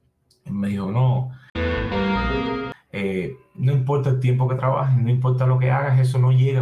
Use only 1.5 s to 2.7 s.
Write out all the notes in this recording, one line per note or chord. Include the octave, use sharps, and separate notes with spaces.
E2 A2 B4
G#1
G3 A#3 A#4
A#1 D#6
C3 G#4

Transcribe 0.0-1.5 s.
Él me dijo, no,